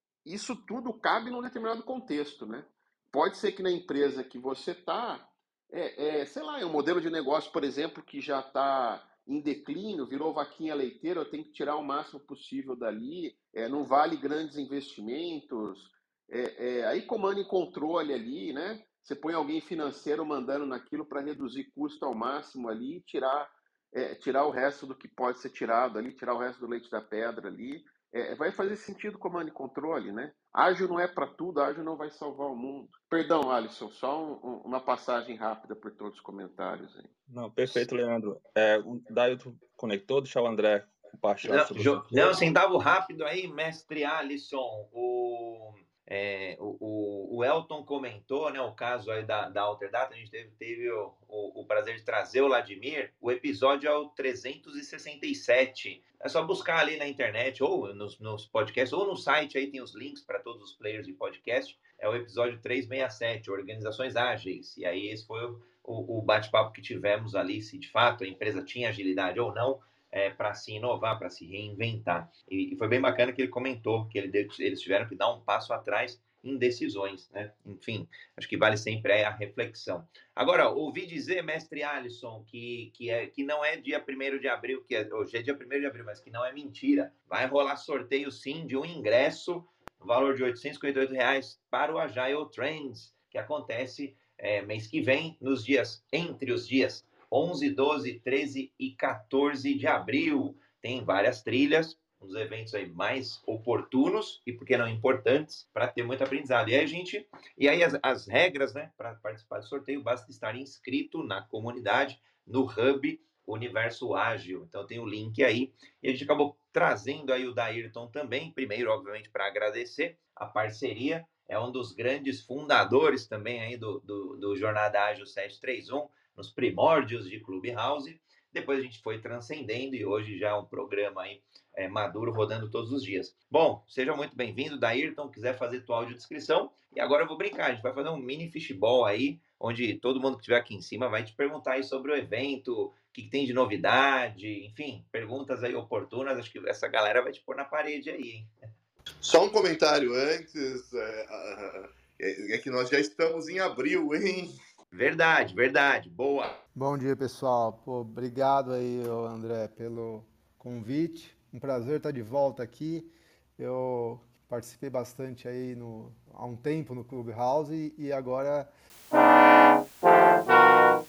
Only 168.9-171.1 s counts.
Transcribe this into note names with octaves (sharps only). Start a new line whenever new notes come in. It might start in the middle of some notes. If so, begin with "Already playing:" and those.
C#3 G#3 B3 D4 D#4
D#2 A2 F3 G4 A4 C5
B2 D#3 F3 F#4 A#4 B4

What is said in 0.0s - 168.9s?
isso tudo cabe num determinado contexto, né? Pode ser que na empresa que você está, é, é, sei lá, é um modelo de negócio, por exemplo, que já está em declínio, virou vaquinha leiteira, eu tenho que tirar o máximo possível dali, é, não vale grandes investimentos, é, é, aí comando e controle ali, né? Você põe alguém financeiro mandando naquilo para reduzir custo ao máximo ali e tirar, é, tirar o resto do que pode ser tirado ali, tirar o resto do leite da pedra ali. É, vai fazer sentido comando e controle, né? Ágil não é para tudo, ágil não vai salvar o mundo. Perdão, Alisson, só um, um, uma passagem rápida por todos os comentários aí. Não, perfeito, Leandro. É, o Dailton conectou, deixar o André compartilhar. Não, não, centavo rápido aí, mestre Alisson. O é, o, o, Elton comentou, né, o caso aí da, da Alterdata, a gente teve, teve o, o, o, prazer de trazer o Vladimir, o episódio é o 367. É só buscar ali na internet, ou nos, nos podcasts, ou no site, aí tem os links para todos os players de podcast. É o episódio 367, Organizações Ágeis. E aí esse foi o, o bate-papo que tivemos ali, se de fato a empresa tinha agilidade ou não é, para se inovar, para se reinventar. E, e, foi bem bacana que ele comentou que ele, eles tiveram que dar um passo atrás em decisões, né? Enfim, acho que vale sempre a reflexão. Agora, ouvi dizer, mestre Alisson, que, que, é, que não é dia 1 de abril, que é, hoje é dia 1 de abril, mas que não é mentira. Vai rolar sorteio sim de um ingresso no valor de 858 reais para o Agile Trends, que acontece é, mês que vem, nos dias, entre os dias 11, 12, 13 e 14 de abril. Tem várias trilhas, um dos eventos aí mais oportunos e, por que não, importantes para ter muito aprendizado. E aí gente, e aí as, as regras, né, para participar do sorteio, basta estar inscrito na comunidade, no Hub Universo Ágil. Então tem o link aí. E a gente acabou trazendo aí o Dairton também, primeiro, obviamente, para agradecer a parceria. É um dos grandes fundadores também aí do, do, do Jornada Ágil 731, nos primórdios de Clubhouse. Depois a gente foi transcendendo e hoje já é um programa aí é, maduro rodando todos os dias. Bom, seja muito bem-vindo, Dairton. Quiser fazer tua audiodescrição. E agora eu vou brincar, a gente vai fazer um mini fishball aí, onde todo mundo que estiver aqui em cima vai te perguntar aí sobre o evento, o que, que, tem de novidade, enfim, perguntas aí oportunas. Acho que essa galera vai te pôr na parede aí, hein? Só um comentário antes. É, é, é que nós já estamos em abril, hein? Verdade, verdade. Boa. Bom dia, pessoal. Pô, obrigado aí, André, pelo convite. Um prazer estar de volta aqui. Eu participei bastante aí no, há um tempo no Clubhouse e, e agora